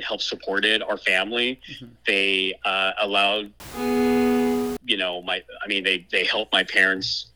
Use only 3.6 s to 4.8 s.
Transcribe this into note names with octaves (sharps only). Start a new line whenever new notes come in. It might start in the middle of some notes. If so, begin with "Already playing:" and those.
B3 G#4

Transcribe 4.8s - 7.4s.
you know, my, I mean, they, they helped my parents